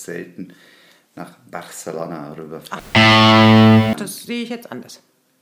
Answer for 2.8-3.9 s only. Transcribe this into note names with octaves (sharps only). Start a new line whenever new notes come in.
A2